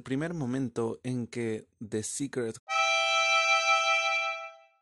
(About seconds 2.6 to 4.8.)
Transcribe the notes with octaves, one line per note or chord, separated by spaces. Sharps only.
E5 G5